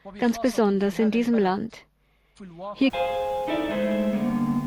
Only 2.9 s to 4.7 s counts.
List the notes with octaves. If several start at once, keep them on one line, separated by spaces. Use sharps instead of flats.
G#4 C5 F5 G#5
D#4 E4 A4 D5 E5
G#3 A3 G#4 C5 E5
D3 G3 A#3 B3